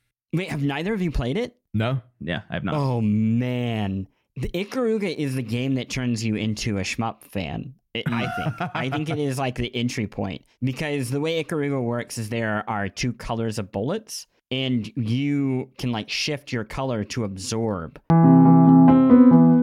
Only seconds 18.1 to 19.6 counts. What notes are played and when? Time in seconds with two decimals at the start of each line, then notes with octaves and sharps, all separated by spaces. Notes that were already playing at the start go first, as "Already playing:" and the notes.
Already playing: E3
18.23 C3
18.45 E3
18.66 C3
18.88 C4
19.10 B3
19.31 E3